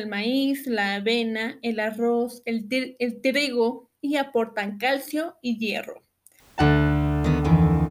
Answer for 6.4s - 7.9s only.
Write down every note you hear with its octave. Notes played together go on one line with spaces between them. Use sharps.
D2 F#5 A5
D#3 B3
F2 D#3 E3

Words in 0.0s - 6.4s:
el maíz, la avena, el arroz, el, el trigo y aportan calcio y hierro.